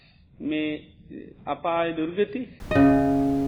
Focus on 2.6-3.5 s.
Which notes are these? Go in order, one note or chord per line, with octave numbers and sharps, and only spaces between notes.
C#3 D#5